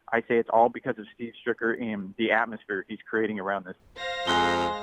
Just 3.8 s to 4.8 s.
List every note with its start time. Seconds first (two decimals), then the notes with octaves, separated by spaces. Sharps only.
3.96 C5 F5 A#6
4.27 F2 G#3 G#5 A#5 F#6 G7